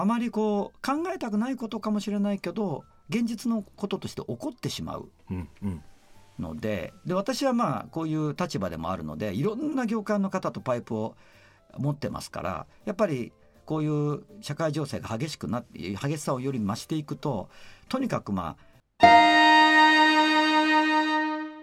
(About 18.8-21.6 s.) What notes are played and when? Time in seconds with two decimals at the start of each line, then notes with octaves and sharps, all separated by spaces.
19.03 D#4 F5 A#5